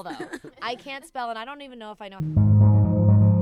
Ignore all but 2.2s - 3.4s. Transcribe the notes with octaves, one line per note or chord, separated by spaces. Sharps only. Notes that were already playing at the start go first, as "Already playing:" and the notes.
Already playing: D#3
G#2
G#3
G#2 G3
F#3
G#2 F3
F3
G#2 F#3
F3